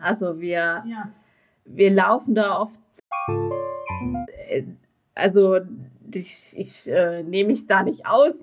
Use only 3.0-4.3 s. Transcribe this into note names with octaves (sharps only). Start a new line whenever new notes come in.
F5 G5 C#6 D6 D#7
G#2 C#3 F4 A4 A5
C#5 D5 C6
F#2 A5 B5 C6 D7 D#7
D2 A#2 B3
F5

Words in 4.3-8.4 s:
äh, also ich, ich äh, nehme mich da nicht aus.